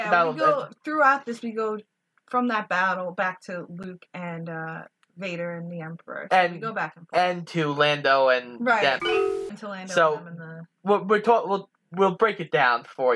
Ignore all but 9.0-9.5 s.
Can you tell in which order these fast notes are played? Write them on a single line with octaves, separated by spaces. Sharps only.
F4 A4 F#5 G4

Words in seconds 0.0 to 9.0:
yeah, the battle. We go, throughout this, we go from that battle back to Luke and uh, Vader and the Emperor. So we And- go back and forth. and to Lando and Right, them.